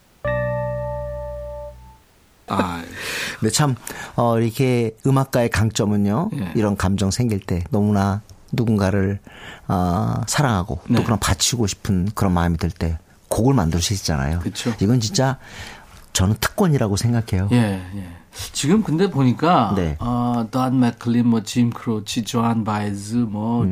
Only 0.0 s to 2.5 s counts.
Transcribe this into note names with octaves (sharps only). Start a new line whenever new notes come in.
B1 D5 A5 A#6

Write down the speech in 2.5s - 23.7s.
아, 근데 참, 어, 이렇게 음악가의 강점은요, 예. 이런 감정 생길 때 너무나 누군가를, 어, 사랑하고 네. 또 그런 바치고 싶은 그런 마음이 들 때 곡을 만들 수 있잖아요. 그쵸. 이건 진짜 저는 특권이라고 생각해요. 예, 예. 지금 근데 보니까 네. 어, 던 맥클린, 뭐 짐 크로치, 조한 바이즈, 뭐 음.